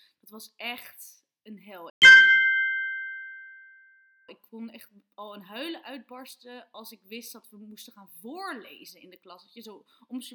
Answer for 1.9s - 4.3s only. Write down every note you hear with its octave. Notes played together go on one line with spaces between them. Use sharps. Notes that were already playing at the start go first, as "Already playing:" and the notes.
G6 C7 G7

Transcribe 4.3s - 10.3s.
Ik kon echt al een huilen uitbarsten als ik wist dat we moesten gaan voorlezen in de klas. Dat je zo om